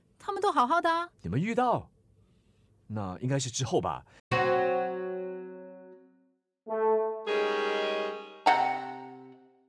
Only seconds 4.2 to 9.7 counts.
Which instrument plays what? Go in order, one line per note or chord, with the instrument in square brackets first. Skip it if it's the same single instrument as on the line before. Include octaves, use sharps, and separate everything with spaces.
[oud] F#3 C4 F#4
[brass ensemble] A3
[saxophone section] G3 G#3 C#4 D#4 G#4 A#4
[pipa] C3 F#5 A#5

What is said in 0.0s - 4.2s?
他们都好好的啊。你们遇到？那应该是之后吧。